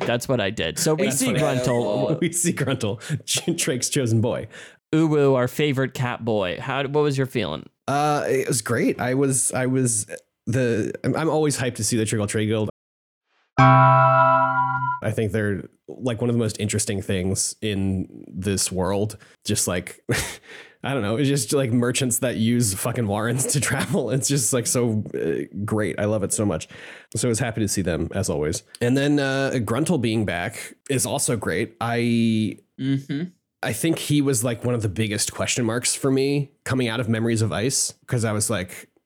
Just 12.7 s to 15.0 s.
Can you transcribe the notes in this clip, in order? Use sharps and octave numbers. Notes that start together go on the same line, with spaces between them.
C3 E5 G5 B5 C#6 F6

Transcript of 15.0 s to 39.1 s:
I think they're like one of the most interesting things in this world. Just like, I don't know, it's just like merchants that use fucking warrants to travel. It's just like so uh, great. I love it so much. So I was happy to see them as always. And then uh, Gruntle being back is also great. I Mm-hmm. I think he was like one of the biggest question marks for me coming out of Memories of Ice because I was like,